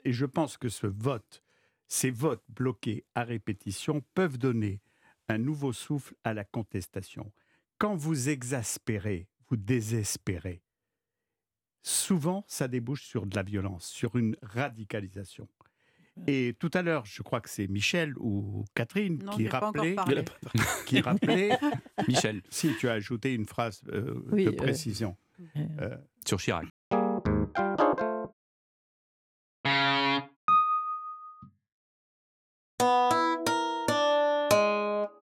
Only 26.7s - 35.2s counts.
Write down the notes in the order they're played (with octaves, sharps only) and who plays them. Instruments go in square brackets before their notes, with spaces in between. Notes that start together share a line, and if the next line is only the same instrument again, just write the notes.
[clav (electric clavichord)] G3 A#3 G#4
D#2 G#2
G3 F4 F5 G5
D4 D#4 F4 G#4 C5 C#5
A3 F4 C5
[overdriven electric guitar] C#3
[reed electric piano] D#6
[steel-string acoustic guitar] B3
E4
A#4
D4
G#3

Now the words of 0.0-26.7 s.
Et je pense que ce vote, ces votes bloqués à répétition peuvent donner un nouveau souffle à la contestation. Quand vous exaspérez désespérez. Souvent, ça débouche sur de la violence, sur une radicalisation. Et tout à l'heure, je crois que c'est Michel ou Catherine qui, rappelait, qui rappelait. Michel. Si tu as ajouté une phrase euh, de euh, précision. sur Chirac.